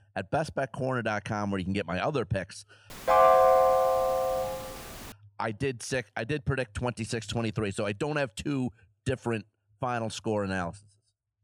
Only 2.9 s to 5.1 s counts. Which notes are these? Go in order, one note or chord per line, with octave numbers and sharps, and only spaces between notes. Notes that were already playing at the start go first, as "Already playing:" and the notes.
C5 E5 F#5 G#5 C6 D6